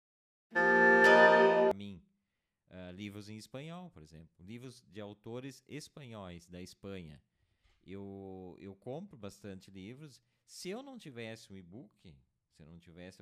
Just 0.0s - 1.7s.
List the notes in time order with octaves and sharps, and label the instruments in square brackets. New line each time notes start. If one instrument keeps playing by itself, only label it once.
[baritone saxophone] F3 [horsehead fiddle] A#3 G4 [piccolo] A6
[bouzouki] A#4 B4 D#5